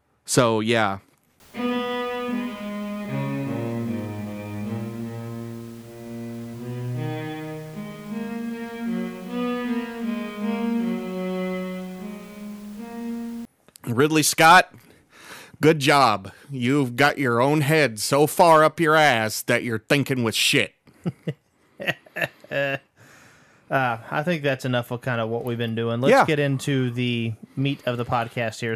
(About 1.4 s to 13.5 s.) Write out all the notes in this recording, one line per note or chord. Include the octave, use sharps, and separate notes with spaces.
B3
G#3
C#3
A#2
G#2
G#2
A#2
A#2
A#2
B2
D#3
G#3
A#3
A#3
F#3
B3
A#3
G#3
A#3
F#3
G#3
A#3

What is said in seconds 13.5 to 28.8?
Ridley Scott, good job. You've got your own head so far up your ass that you're thinking with shit. Uh, I think that's enough of kind of what we've been doing. Let's Yeah. get into the meat of the podcast here.